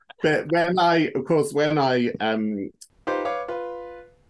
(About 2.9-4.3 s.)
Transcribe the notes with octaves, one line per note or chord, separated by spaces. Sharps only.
D#4 F4 G4 B4 C5
B4 C#5 F5 D6
F4 B4